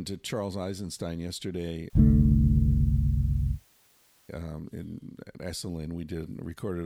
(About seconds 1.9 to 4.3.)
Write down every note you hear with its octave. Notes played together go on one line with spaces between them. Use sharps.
F#1 C2 D3 A3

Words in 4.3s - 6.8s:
um, in at Esalen. We did recorded